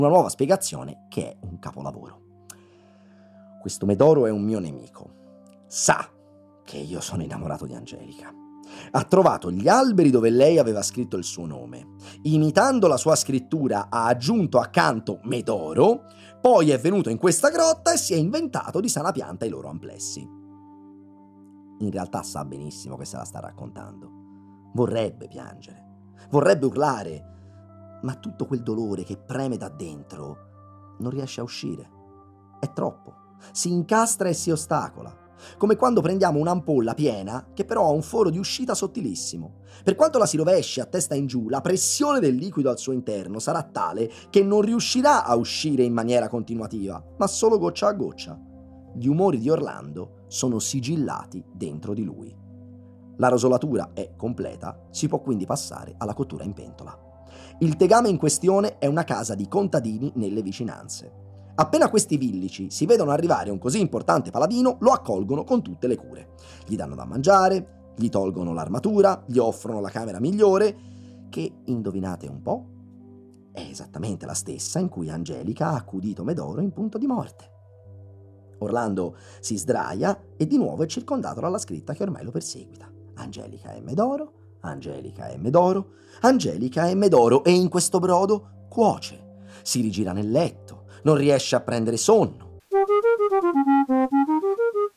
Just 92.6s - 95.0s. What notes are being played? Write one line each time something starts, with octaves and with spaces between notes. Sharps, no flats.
G4
G#4
A#4
G#4
G4
F4
C#4
C#4
C4
C#4
D#4
G4
A#4
G#4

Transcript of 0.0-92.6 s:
una nuova spiegazione che è un capolavoro. Questo Medoro è un mio nemico. Sa che io sono innamorato di Angelica. Ha trovato gli alberi dove lei aveva scritto il suo nome. Imitando la sua scrittura ha aggiunto accanto Medoro, poi è venuto in questa grotta e si è inventato di sana pianta i loro amplessi in realtà sa benissimo che se la sta raccontando. Vorrebbe piangere, vorrebbe urlare, ma tutto quel dolore che preme da dentro non riesce a uscire. È troppo. Si incastra e si ostacola. Come quando prendiamo un'ampolla piena che però ha un foro di uscita sottilissimo. Per quanto la si rovesci a testa in giù, la pressione del liquido al suo interno sarà tale che non riuscirà a uscire in maniera continuativa, ma solo goccia a goccia. Gli umori di Orlando sono sigillati dentro di lui. La rosolatura è completa, si può quindi passare alla cottura in pentola. Il tegame in questione è una casa di contadini nelle vicinanze. Appena questi villici si vedono arrivare un così importante paladino, lo accolgono con tutte le cure. Gli danno da mangiare, gli tolgono l'armatura, gli offrono la camera migliore, che, indovinate un po', è esattamente la stessa in cui Angelica ha accudito Medoro in punto di morte. Orlando si sdraia e di nuovo è circondato dalla scritta che ormai lo perseguita. Angelica è Medoro, Angelica è Medoro, Angelica è Medoro e in questo brodo cuoce. Si rigira nel letto, non riesce a prendere sonno.